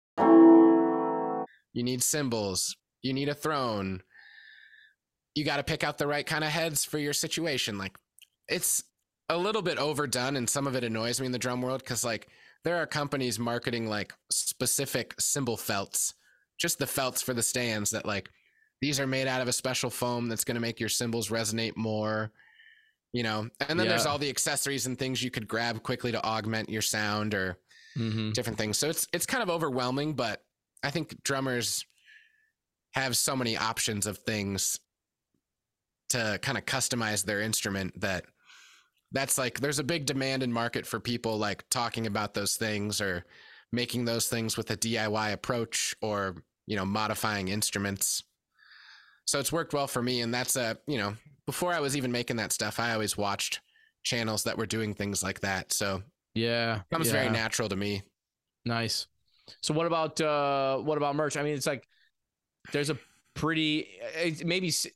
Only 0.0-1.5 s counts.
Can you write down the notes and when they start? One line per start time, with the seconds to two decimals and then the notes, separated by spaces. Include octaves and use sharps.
0.18 E3 F#3 A3 C4